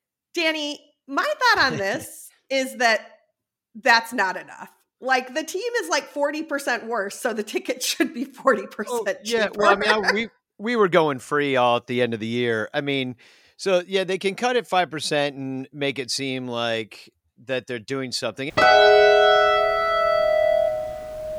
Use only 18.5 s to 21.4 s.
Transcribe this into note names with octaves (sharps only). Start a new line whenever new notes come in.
G#4 B4 D#5 E5 F#5